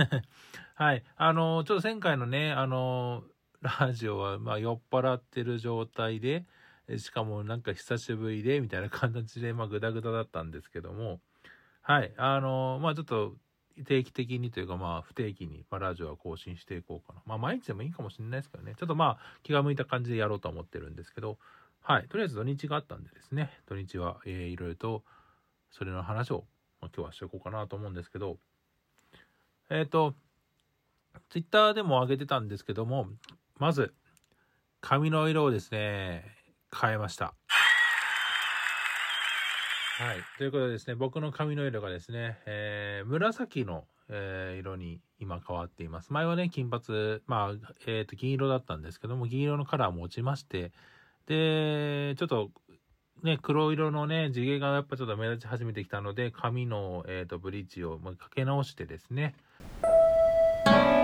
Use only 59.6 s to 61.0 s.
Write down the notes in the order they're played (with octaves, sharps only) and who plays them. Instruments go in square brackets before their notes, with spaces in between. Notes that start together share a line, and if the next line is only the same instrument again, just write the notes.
[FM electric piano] E5
[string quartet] B3 D4 E4 [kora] C#4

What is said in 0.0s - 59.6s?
はい。あの、ちょっと前回のね、あの、ラジオは、まあ、酔っ払ってる状態で、しかもなんか久しぶりで、みたいな形で、まあ、ぐだぐだだったんですけども、はい。あの、まあ、ちょっと、定期的にというか、まあ、不定期に、まあ、ラジオは更新していこうかな。まあ、毎日でもいいかもしれないですけどね。ちょっとまあ、気が向いた感じでやろうと思ってるんですけど、はい。とりあえず土日があったんでですね、土日は、えー、いろいろと、それの話を、まあ、今日はしていこうかなと思うんですけど、えっ、と、ツイッターでも上げてたんですけども、まず、髪の色をですね、変えました。はい。ということでですね、僕の髪の色がですね、えー、紫の、えー色に今変わっています。前はね、金髪、まあ、えっ、と、銀色だったんですけども、銀色のカラーも落ちまして、で、ちょっと、ね、黒色のね、地毛がやっぱちょっと目立ち始めてきたので、髪の、えっ、と、ブリッジをまかけ直してですね、